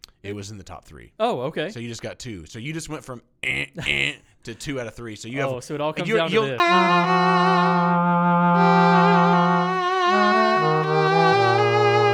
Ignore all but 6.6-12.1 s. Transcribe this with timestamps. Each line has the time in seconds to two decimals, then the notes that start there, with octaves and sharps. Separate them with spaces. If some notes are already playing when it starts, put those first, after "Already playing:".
Already playing: F4
6.69 F#3
6.88 F3
7.07 F3 F#4
8.57 G4
9.33 F#4
10.09 G#3
10.33 A3
10.59 D#3
10.83 D#3 G4
11.09 E3
11.34 A#2
11.59 G#4